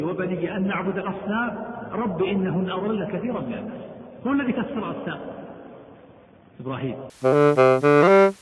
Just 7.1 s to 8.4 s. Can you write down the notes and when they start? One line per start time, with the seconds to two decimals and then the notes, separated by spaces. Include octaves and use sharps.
7.24 C3
7.33 D3
7.57 C3
7.83 D3
8.02 F3
8.08 G3